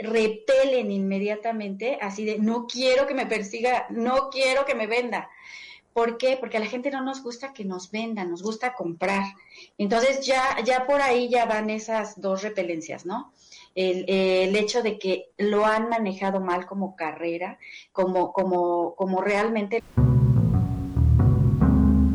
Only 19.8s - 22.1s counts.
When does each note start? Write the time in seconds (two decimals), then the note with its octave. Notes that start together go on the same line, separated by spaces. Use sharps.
19.98 C#2 B2
20.36 A1
20.54 F#2
20.97 D#1
21.19 G1 C#2 F#2 B2
21.60 D2 F#3 G#3 C4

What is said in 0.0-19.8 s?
repelen inmediatamente, así de, no quiero que me persiga, no quiero que me venda. ¿Por qué? Porque a la gente no nos gusta que nos vendan, nos gusta comprar. Entonces ya, ya por ahí ya van esas dos repelencias, ¿no? El, el, hecho de que lo han manejado mal como carrera, como, como, como realmente